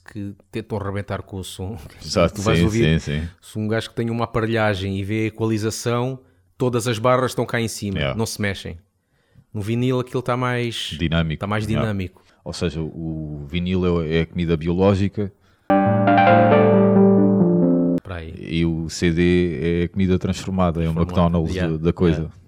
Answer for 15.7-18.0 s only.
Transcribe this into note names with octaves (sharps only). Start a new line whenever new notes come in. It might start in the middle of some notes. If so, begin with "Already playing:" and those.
Already playing: G3 D4 D5 G5
A2
D4 F5
G5
A2 C5 F5
G3 A4 D5
G3
G3
D4
F3
C4